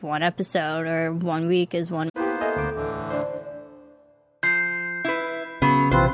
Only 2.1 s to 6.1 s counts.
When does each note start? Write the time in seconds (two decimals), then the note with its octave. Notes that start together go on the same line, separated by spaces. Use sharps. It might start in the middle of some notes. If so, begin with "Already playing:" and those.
2.16 A#3 B3 E4 G4 B4 C5
2.41 A4 D#5 E5 G#5
2.56 D2 D6
2.76 A2 D3 E3
3.10 D4 C5 D5
4.43 F3 G6 C7
5.04 E4 B4
5.62 C#3 F#3 B3
5.91 A#1 C3 E3 C4 F4 B4 C5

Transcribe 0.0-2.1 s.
one episode, or one week is one